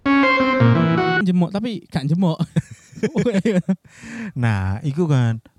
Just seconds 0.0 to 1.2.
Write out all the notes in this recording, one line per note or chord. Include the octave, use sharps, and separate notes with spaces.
C#4
C5
C4
A#2
E3
F#4